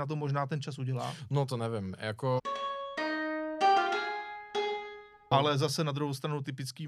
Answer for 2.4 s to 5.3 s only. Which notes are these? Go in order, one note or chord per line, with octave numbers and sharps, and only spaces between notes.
C#5
C#5
D#4 D#5
G4 G5
F4 F5
G#4 G#5
G#4 G#5